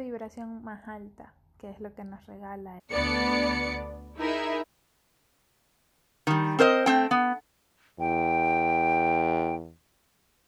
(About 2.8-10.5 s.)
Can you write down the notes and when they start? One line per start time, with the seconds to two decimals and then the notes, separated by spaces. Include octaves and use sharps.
2.92 D2 B3 D4 D5 C#7
4.18 D#4 E4 G#4 A#4 E5
6.27 D#3 G3
6.59 C4 A#4 C5 D#5
6.86 A3 C4 G5
7.11 B3
8.00 E2 G5